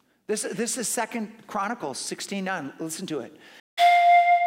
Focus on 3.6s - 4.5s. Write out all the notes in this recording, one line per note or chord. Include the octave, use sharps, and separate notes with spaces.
F5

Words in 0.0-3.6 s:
This, this is Second Chronicles 16 9. Listen to it.